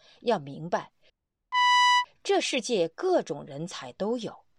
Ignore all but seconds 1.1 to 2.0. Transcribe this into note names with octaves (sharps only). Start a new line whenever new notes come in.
B5